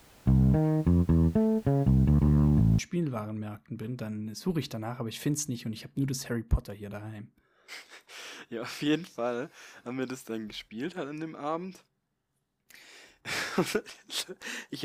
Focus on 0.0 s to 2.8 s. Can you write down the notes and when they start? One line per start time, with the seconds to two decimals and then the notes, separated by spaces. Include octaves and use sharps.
0.27 C2
0.54 D#3
0.87 F2
1.09 E2
1.35 A3
1.67 C#3
1.86 C2
2.07 D2
2.22 D2
2.57 A1